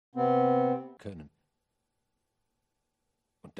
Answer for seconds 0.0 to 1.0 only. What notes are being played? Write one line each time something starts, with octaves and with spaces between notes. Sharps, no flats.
C3 B3 C4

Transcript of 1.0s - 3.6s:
können. Und